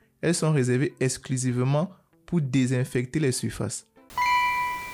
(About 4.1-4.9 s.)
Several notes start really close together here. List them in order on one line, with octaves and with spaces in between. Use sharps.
B5 C7 D7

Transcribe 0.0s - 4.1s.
Elles sont réservées exclusivement pour désinfecter les surfaces.